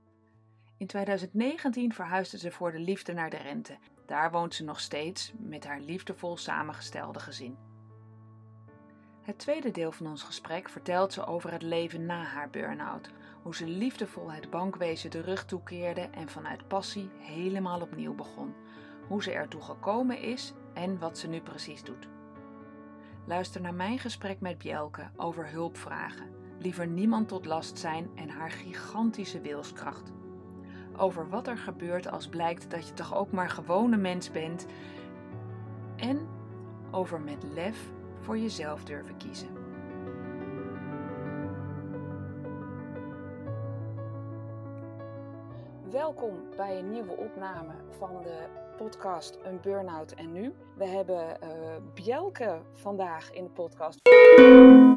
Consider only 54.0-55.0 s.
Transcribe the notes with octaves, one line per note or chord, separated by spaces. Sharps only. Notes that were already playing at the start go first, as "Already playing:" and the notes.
B4
A4
B4
E4
C4 C5
A3
A3